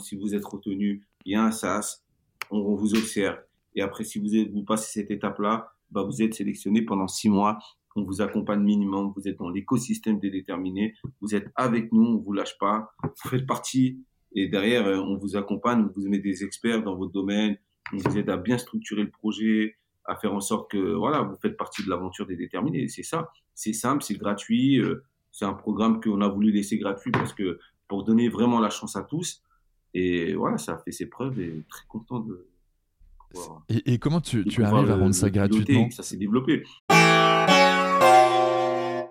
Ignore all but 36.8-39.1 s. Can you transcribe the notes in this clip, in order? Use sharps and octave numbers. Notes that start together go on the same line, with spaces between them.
E3 A3 G4
F#3 C#4
B2 F4 C5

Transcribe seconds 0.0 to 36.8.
Si vous êtes retenu, il y a un SAS, on, vous observe. Et après, si vous, êtes, vous passez cette étape-là, bah, vous êtes sélectionné pendant six mois. On vous accompagne minimum. Vous êtes dans l'écosystème déterminé. Vous êtes avec nous. On vous lâche pas. Vous faites partie. Et derrière, euh, on vous accompagne. On vous met des experts dans votre domaine. On vous aide à bien structurer le projet, à faire en sorte que, voilà, vous faites partie de l'aventure des déterminés. C'est ça. C'est simple, c'est gratuit. Euh, c'est un programme qu'on a voulu laisser gratuit parce que pour donner vraiment la chance à tous. Et voilà, ça a fait ses preuves et très content de. et, et, comment tu, tu arrives à rendre ça gratuitement? Ça s'est développé.